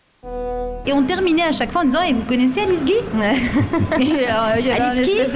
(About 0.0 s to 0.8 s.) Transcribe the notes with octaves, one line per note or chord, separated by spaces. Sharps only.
D#1 B3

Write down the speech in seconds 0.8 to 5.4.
Et on terminait à chaque fois en disant Et vous connaissez Alice Guy? Et alors, il y avait Alice Guy?